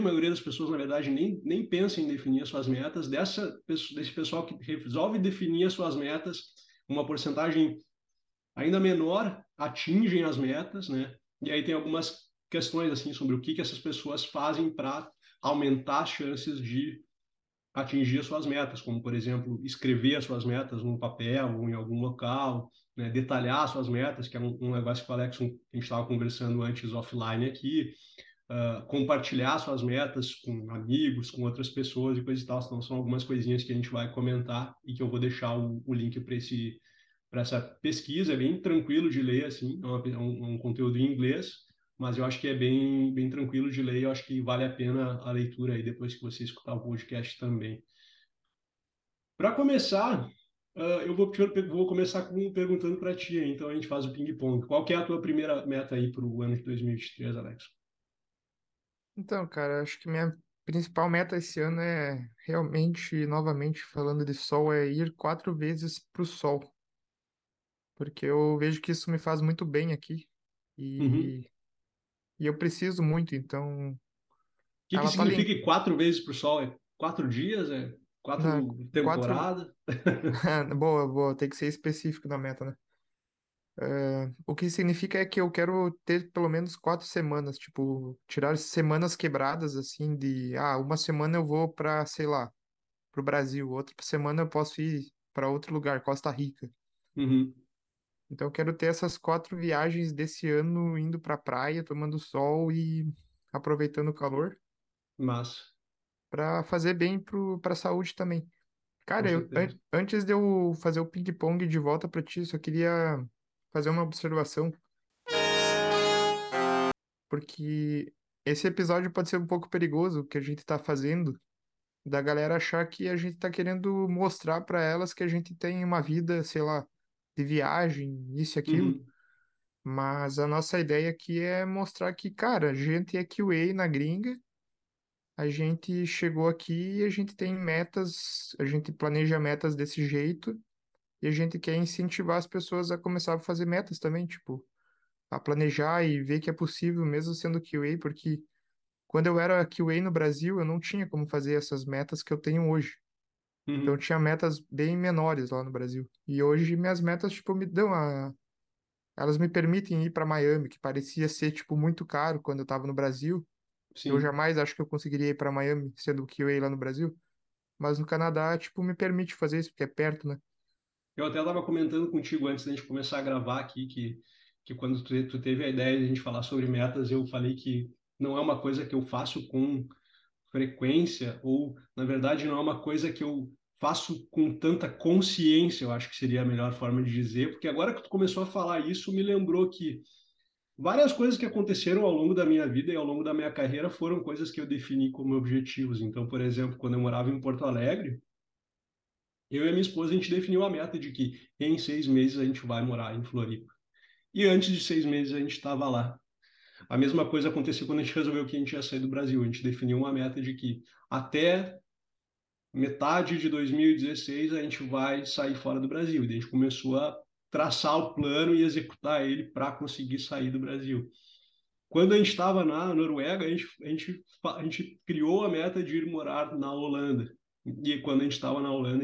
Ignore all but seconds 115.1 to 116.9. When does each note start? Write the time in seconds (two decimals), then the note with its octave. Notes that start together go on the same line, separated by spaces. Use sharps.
115.28 F#2 D#3 G#3 A#4
115.89 G#4
116.50 C3 F3 C4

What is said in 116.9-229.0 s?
porque esse episódio pode ser um pouco perigoso, o que a gente tá fazendo, da galera achar que a gente tá querendo mostrar pra elas que a gente tem uma vida, sei lá, de viagem, isso e aquilo. Uhum. Mas a nossa ideia aqui é mostrar que, cara, a gente é QA na gringa, a gente chegou aqui e a gente tem metas, a gente planeja metas desse jeito e a gente quer incentivar as pessoas a começar a fazer metas também, tipo, a planejar e ver que é possível mesmo sendo QA, porque quando eu era QA no Brasil, eu não tinha como fazer essas metas que eu tenho hoje. Então eu Uhum. tinha metas bem menores lá no Brasil. E hoje minhas metas, tipo, me dão a Elas me permitem ir para Miami, que parecia ser, tipo, muito caro quando eu estava no Brasil. Eu Sim. jamais acho que eu conseguiria ir para Miami, sendo que eu ia lá no Brasil. Mas no Canadá, tipo, me permite fazer isso, porque é perto, né? Eu até estava comentando contigo antes da gente começar a gravar aqui que, que quando tu, tu teve a ideia de a gente falar sobre metas, eu falei que não é uma coisa que eu faço com frequência, ou, na verdade, não é uma coisa que eu faço com tanta consciência, eu acho que seria a melhor forma de dizer, porque agora que tu começou a falar isso, me lembrou que várias coisas que aconteceram ao longo da minha vida e ao longo da minha carreira foram coisas que eu defini como objetivos. Então, por exemplo, quando eu morava em Porto Alegre, eu e minha esposa, a gente definiu a meta de que em seis meses a gente vai morar em Floripa. E antes de seis meses a gente estava lá. A mesma coisa aconteceu quando a gente resolveu que a gente ia sair do Brasil. A gente definiu uma meta de que até metade de 2016 a gente vai sair fora do Brasil. E a gente começou a traçar o plano e executar ele para conseguir sair do Brasil. Quando a gente estava na Noruega, a gente, a, gente, a gente criou a meta de ir morar na Holanda. E quando a gente estava na Holanda,